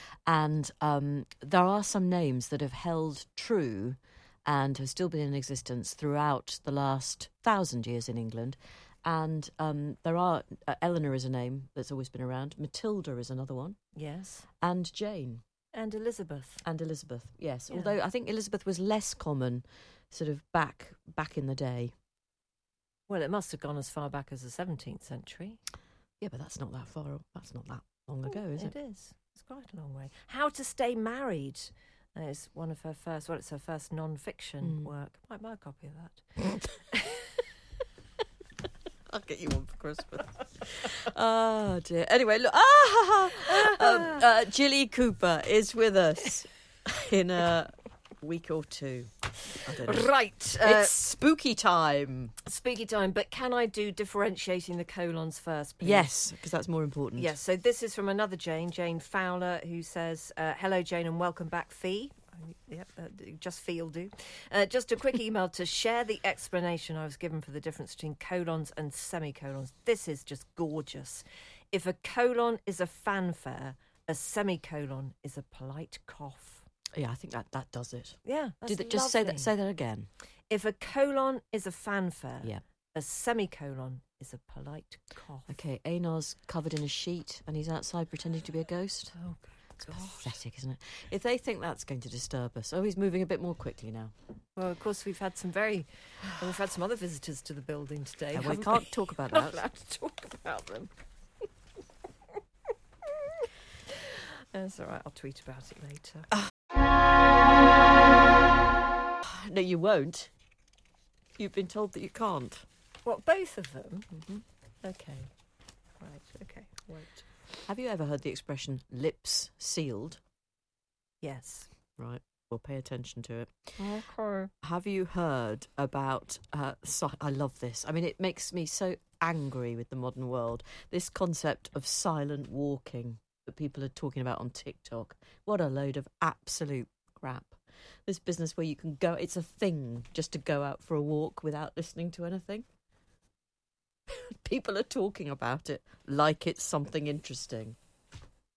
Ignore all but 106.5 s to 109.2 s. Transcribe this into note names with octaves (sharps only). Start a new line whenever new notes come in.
D1 B3 C#4 F4 G#5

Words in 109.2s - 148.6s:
No, you won't. You've been told that you can't. What? Both of them? Mm-hmm. Okay. Right. Okay. Wait. Have you ever heard the expression "lips sealed"? Yes. Right. We'll pay attention to it. Okay. Have you heard about? Uh, I love this. I mean, it makes me so angry with the modern world. This concept of silent walking that people are talking about on TikTok. What a load of absolute crap. This business where you can go, it's a thing just to go out for a walk without listening to anything. people are talking about it like it's something interesting.